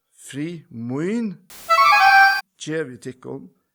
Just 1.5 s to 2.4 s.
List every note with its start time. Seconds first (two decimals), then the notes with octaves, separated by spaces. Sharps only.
1.70 E5
1.77 C#6
1.85 D6
1.92 G#5
2.00 G5